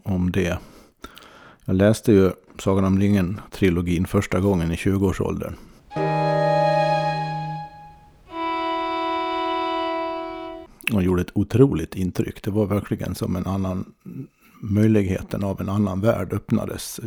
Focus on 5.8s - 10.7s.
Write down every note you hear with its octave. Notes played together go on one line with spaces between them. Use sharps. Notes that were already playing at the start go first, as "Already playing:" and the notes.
D#3 E3 G3 D4 D#5 G#5
E4 F#4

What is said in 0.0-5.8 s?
om det. Jag läste ju Sagan om ringen-trilogin första gången i 20-årsåldern